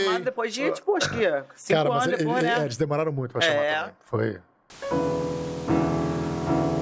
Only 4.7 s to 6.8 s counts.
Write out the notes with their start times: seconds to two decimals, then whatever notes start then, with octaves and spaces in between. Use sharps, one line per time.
4.82 C#5
4.91 E1 D2 C#3 E3 B4
5.68 E1 D2 C#3 E3
6.47 E1 D2 C#3 E3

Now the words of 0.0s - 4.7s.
chamado depois de, tipo, acho que cinco Cara, mas anos ele- depois, ele- né? eles demoraram muito pra chamar É. também. Foi,